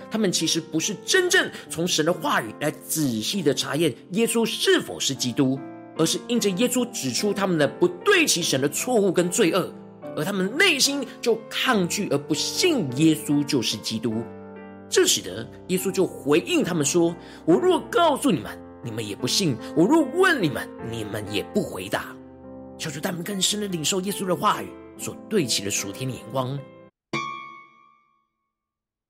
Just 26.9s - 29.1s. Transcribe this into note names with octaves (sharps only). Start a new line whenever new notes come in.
C#6 D6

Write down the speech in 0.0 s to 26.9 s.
他们其实不是真正从神的话语来仔细的查验耶稣是否是基督，而是因着耶稣指出他们的不对齐神的错误跟罪恶，而他们内心就抗拒而不信耶稣就是基督。这使得耶稣就回应他们说：“我若告诉你们。”你们也不信，我若问你们，你们也不回答。求主带我们更深的领受耶稣的话语，所对齐的属天的眼光。